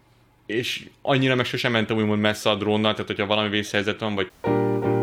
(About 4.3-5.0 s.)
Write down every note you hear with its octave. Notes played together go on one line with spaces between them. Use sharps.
A#2 G3 D4 G4 A#4
A#2 G3 D4 G4 A#4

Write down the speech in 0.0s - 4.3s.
és annyira meg sosem mentem úgymond messze a drónnal, tehát hogyha valami vészhelyzet van, vagy